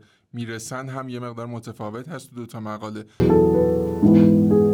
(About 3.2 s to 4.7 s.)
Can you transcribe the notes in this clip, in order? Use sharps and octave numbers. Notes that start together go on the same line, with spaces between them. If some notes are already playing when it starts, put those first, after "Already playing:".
Already playing: E2 B2 F#3 B3 G#4
A4
B4
G#2 E3 B3
G#4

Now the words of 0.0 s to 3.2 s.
می‌رسن هم یه مقدار متفاوت هست تو دوتا مقاله.